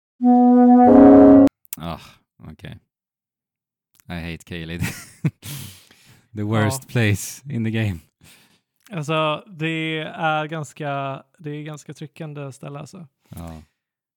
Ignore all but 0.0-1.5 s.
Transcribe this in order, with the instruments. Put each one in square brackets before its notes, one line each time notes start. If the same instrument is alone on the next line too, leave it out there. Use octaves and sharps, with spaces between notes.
[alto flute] B3
[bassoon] G#2 [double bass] C#4